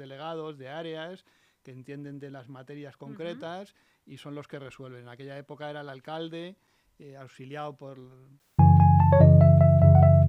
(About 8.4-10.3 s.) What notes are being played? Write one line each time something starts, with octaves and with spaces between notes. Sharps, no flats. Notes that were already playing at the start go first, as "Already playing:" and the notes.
F#2 C#3 E3 G#5
G#5
A5
C#5
F#2 C#3 E3 D#5
E5
E5
F#2 C#3 E3 E5
F#5
E5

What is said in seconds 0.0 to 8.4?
delegados de áreas que entienden de las materias concretas y son los que resuelven. En aquella época era el alcalde eh, auxiliado por,